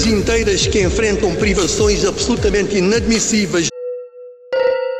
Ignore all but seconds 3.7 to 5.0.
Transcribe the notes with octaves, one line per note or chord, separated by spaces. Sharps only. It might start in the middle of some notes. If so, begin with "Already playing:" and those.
Already playing: B4
C5
B4
C5